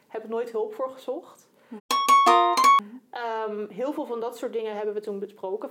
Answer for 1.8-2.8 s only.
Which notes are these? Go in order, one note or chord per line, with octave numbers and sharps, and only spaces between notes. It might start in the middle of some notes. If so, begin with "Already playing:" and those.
C#6
C#6
F4 A#4 D#6
C6
C#6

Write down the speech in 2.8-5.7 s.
Ehm, heel veel van dat soort dingen hebben we toen besproken.